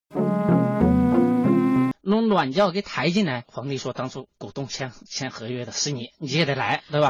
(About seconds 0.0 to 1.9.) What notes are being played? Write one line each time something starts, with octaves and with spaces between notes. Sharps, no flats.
D3 F#3 G#3 A3
C3 F3 A#3 C#4
E2 C#3 F#3 A3 B3
A#2 F3 A#3 C#4 F4
C3 E3 G#3 C4 C#4 F4
C3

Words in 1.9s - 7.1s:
弄暖轿给抬进来。皇帝说，当初鼓动签签合约的是你，你也得来，对吧？